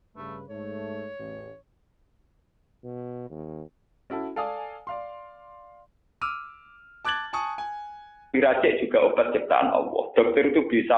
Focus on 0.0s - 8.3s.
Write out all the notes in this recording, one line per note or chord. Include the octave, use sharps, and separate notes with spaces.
G2 C#3 A3 B4
G#2 A3 C#5
A1 E2
B2
D#2
C#4 E4 F#4 A4
A4 D5 F5 G#5 D#6
D5 F5 C6
D6 E6 F6 D#7
A5 D6 F#6 G#6 A6 F#7
G#5 A5 C#6 D#6
G#5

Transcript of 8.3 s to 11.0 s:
diracik juga obat ciptaan Allah. Dokter itu bisa